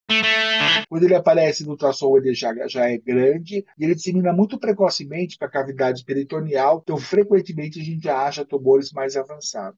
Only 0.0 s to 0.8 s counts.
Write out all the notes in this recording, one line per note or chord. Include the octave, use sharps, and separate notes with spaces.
A3
A3
D3
E3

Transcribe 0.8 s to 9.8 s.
Quando ele aparece no ultrassom, ele já, já é grande, e ele dissemina muito precocemente para a cavidade cavidade peritoneal, então frequentemente a gente acha tumores mais avançados.